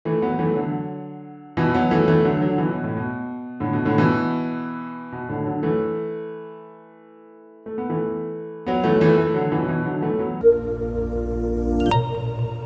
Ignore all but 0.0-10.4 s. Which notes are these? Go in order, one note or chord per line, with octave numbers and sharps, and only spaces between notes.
E3 A3
F#3 B3
F#3
E3 A3
D3 F#3
B2 E3
F#3 B3
E3 A3
E3 A3
D3 F#3
D3 F#3
B2 E3
B2
A2
B2
A2 D3
B2
A2 D3
B2 E3
B2
A2 D3
D3 F#3
E3 A3
A3
B3
E3 A3
F#3 B3
E3 A3
E3 A3
E3 A3
D3 F#3
B2 E3
B2 E3
D3 F#3
E3 A3
F#3 B3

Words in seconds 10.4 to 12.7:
thank you